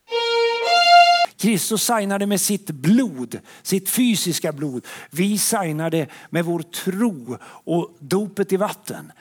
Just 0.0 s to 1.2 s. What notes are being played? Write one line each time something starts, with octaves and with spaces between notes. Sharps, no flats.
A#4
F5